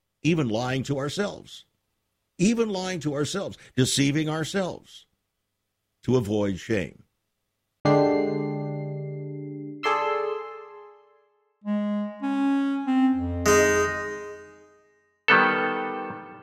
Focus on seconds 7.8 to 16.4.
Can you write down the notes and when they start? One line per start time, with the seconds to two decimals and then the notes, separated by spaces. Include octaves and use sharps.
7.85 D3 G#3 D4 G4 C7
9.83 G#4 A4 D5 C6 E6
11.64 G#3
12.23 C#4
12.87 C4
13.14 F2
13.46 G#3 D#4
15.28 D#3 G3 B3 A4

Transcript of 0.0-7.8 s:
even lying to ourselves, even lying to ourselves, deceiving ourselves to avoid shame.